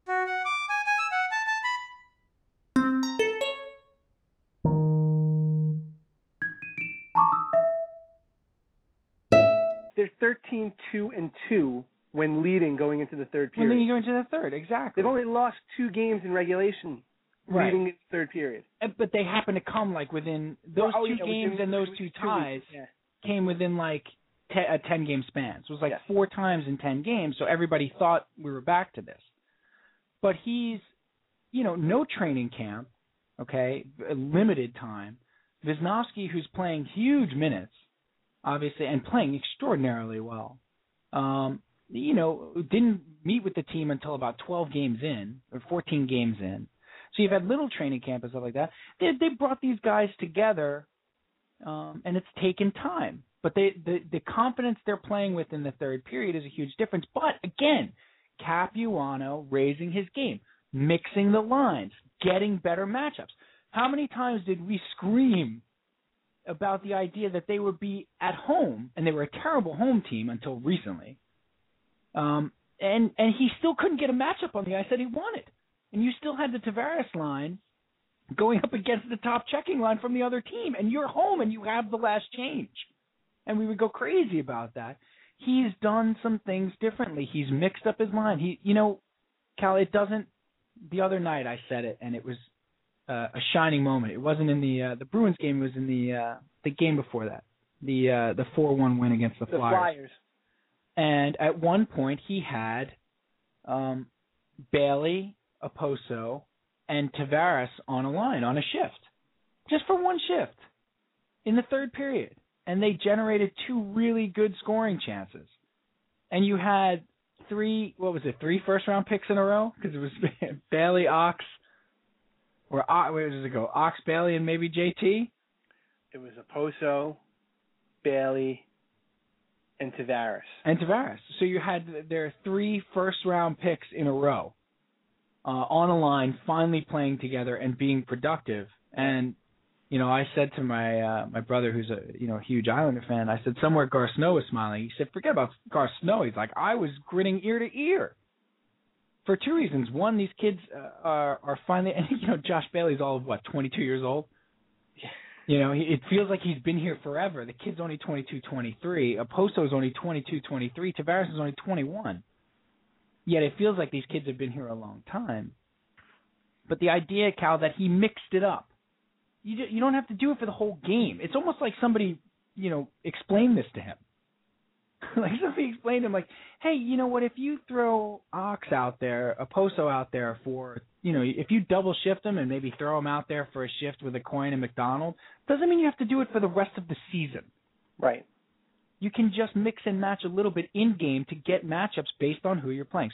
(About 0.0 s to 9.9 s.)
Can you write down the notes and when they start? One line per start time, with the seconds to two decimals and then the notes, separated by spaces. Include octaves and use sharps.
0.08 F#4
0.27 F#5
0.45 D6
0.69 G#5
0.86 G#5
0.98 E6
1.12 F#5
1.31 A5
1.47 A5
1.64 B5
2.76 C4
3.03 A#5
3.19 A4
3.41 C#5
4.65 D#3
6.42 G#6
6.62 D#7
6.78 D7 E7
7.15 A5 A#5 C#6 D6
7.32 D#6 E6
7.53 E5
9.32 E5